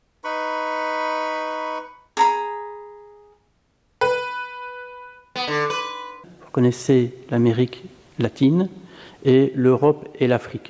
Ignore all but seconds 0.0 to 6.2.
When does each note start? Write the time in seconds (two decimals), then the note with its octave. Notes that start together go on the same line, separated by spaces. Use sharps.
0.24 D#4 B4 B5 C#6
2.17 G#4 A#5 B5
4.01 B4
5.36 B3
5.47 D3
5.70 B4